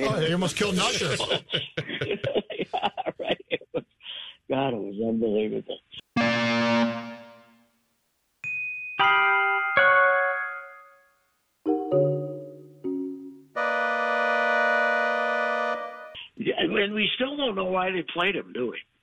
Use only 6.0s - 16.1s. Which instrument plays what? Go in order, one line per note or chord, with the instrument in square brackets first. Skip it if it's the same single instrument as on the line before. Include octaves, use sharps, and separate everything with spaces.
[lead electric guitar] A#3 D5
[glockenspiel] D#7
[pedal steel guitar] G4 G5 B5 [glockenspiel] D#6 F6 C7
[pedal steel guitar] C#5 F#5 C#6
[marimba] D#4 G4 A#4 F#5
D3 D4 F#4 G#4 C#5
C#4 F#4
[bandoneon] A#3 B4 D5 D#5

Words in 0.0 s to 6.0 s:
I Oh, he almost killed Nusher. yeah, right. It was, God, it was unbelievable.